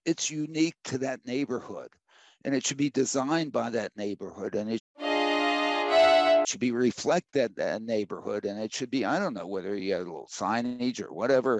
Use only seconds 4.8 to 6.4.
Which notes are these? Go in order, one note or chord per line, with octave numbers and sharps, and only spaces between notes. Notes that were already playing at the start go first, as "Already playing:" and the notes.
D4 F4 G#4 D#5 F5
E5 F#5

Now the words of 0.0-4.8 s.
it's unique to that neighborhood and it should be designed by that neighborhood and it